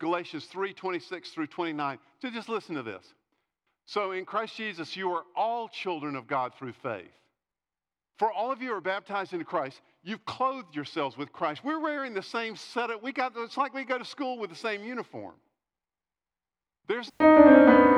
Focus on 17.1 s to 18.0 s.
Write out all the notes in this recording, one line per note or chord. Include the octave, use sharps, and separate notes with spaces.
D#4
D4
C4
C#4
B3